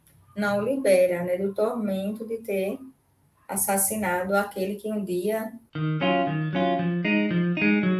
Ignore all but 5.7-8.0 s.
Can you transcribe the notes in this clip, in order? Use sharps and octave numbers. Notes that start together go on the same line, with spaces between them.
D#3
F#3 C#4 F4
D#3
F#3 C#4 F4
F3
G#3 D#4
F3
G#3 D#4
F#3